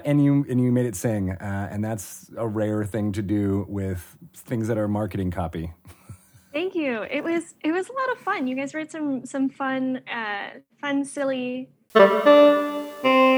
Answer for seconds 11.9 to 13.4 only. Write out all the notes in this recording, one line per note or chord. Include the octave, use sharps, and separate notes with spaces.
A3
G3
D4
C4